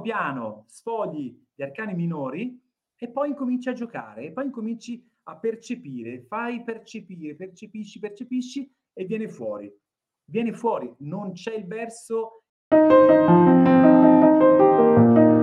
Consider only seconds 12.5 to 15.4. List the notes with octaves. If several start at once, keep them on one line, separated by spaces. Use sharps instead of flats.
D#4
C5
D#4
F3
C4
C4
D#4
D#4
D#4
C5
G4
A#3
A#2
D#4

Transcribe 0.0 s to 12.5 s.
piano sfogli gli arcani minori e poi incominci a giocare, e poi incominci a percepire, fai percepire, percepisci, percepisci e viene fuori. Viene fuori, non c'è il verso